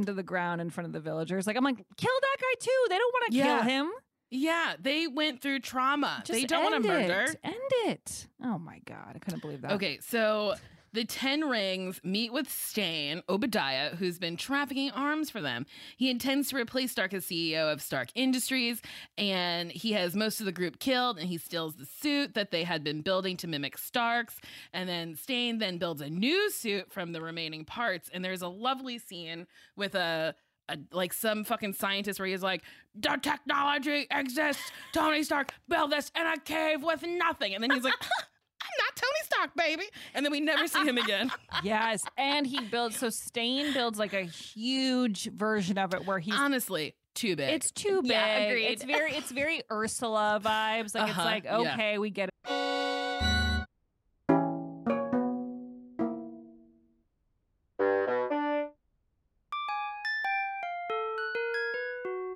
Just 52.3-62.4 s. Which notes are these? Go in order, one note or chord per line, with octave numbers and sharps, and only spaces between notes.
C#4 B4 F#5
D#2 G#2 C#6 F#6 B6
E3 C#4 E4 G4
A#3 C#5
B3
A#3 E4
G2
B2
D4
D6
G#5
A6
G5
F5
A4
F#6
A#4
G#6
B4
F#4